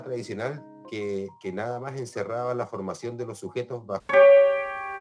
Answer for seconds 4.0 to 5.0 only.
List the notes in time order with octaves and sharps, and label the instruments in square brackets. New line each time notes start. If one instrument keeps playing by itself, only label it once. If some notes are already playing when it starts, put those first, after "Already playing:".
[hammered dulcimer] G4 C#5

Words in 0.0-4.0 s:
tradicional que, que nada más encerraba la formación de los sujetos